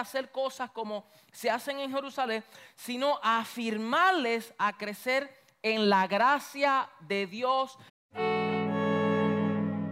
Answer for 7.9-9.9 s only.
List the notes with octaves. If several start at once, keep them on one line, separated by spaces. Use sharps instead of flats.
G#2 E3 G#3 C#4 F#4 A4
A4 C#5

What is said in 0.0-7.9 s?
a hacer cosas como se hacen en Jerusalén, sino a afirmarles a crecer en la gracia de Dios